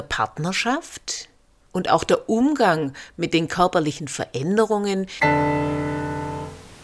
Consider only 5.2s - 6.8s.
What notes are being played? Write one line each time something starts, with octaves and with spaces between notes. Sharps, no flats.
F1 D3 D4 A5 B6 C7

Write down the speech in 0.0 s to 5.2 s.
Partnerschaft. Und auch der Umgang mit den körperlichen Veränderungen